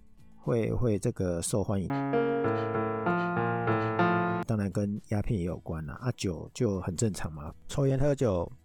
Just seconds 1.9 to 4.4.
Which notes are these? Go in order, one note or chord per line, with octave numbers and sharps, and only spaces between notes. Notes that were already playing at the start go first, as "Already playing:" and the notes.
Already playing: C#3
A#3
A2
A2
F3
A#2
A2
F3